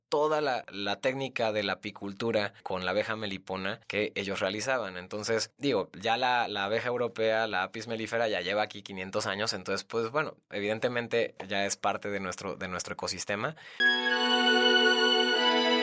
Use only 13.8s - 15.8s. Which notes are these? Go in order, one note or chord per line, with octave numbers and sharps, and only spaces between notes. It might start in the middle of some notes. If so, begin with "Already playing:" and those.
Already playing: B3 F#4 A4 G#6
F#6
B3 E4 A4 B5